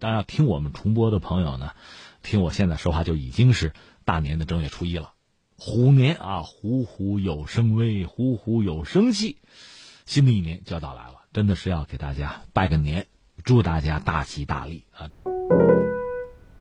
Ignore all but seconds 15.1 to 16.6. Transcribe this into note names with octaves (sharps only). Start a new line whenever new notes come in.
F#4
F2 C3 F3 G#3 C#4 B4
A#4
B4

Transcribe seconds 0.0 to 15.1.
当然，听我们重播的朋友呢，听我现在说话就已经是大年的正月初一了。虎年啊，虎虎有生威，虎虎有生气。新的一年就要到来了，真的是要给大家拜个年，祝大家大吉大利啊！